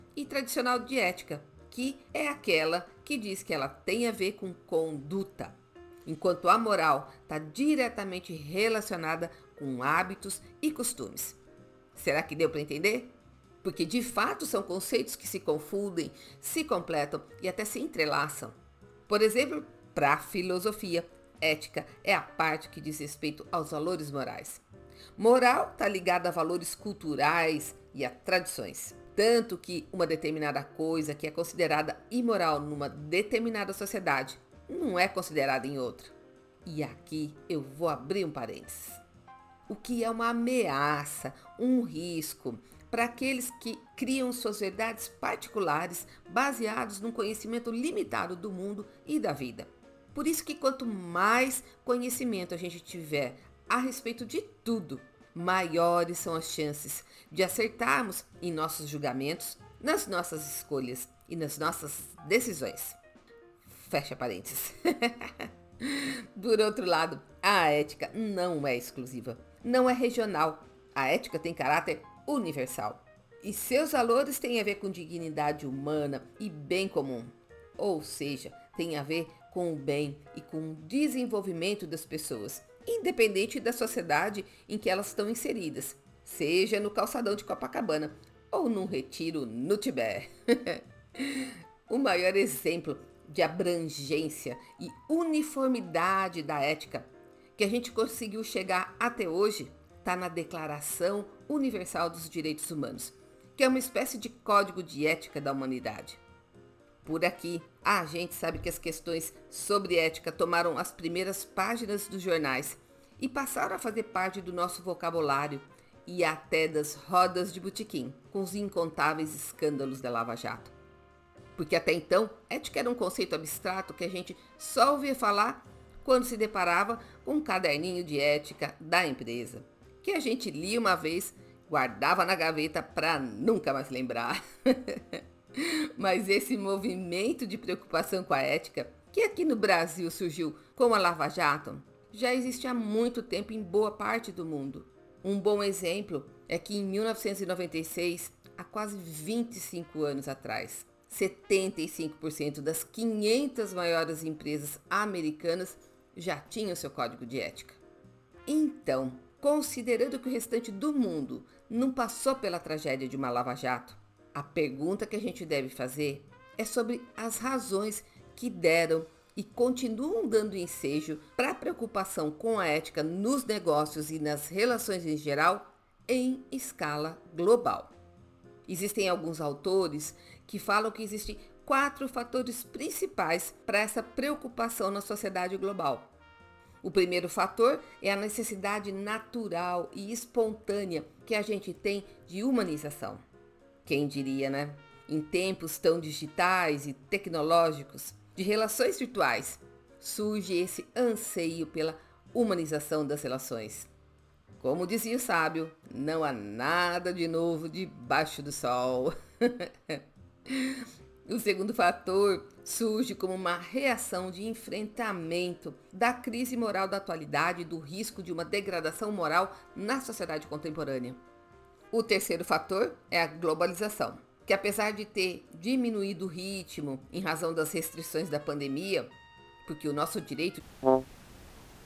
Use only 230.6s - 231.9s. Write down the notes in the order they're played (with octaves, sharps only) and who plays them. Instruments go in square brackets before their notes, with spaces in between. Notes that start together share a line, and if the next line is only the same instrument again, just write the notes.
[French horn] C3